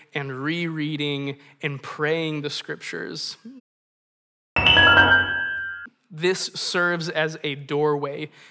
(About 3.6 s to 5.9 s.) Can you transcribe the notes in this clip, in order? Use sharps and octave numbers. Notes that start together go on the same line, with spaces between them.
E7
F#7
G#6
F6
G6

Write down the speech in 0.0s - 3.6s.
and rereading and praying the scriptures.